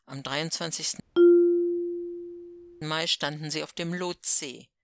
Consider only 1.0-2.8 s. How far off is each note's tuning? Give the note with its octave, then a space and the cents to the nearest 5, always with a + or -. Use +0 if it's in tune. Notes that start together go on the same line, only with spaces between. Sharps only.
F4 -10